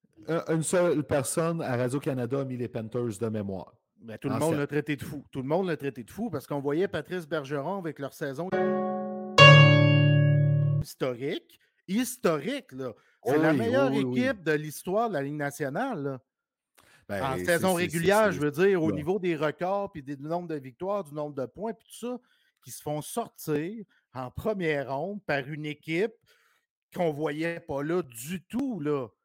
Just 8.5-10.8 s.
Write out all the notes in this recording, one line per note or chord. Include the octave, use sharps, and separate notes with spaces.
G#3 F#4 C#5
A2 D3 C#5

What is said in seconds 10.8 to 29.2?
historique. Historique, là. C'est la meilleure équipe de l'histoire de la Ligue nationale, ben, en saison régulière, je veux dire, au niveau des records, puis du nombre de victoires, du nombre de points, puis tout ça, qui se font sortir en première ronde par une équipe qu'on voyait pas là du tout, là.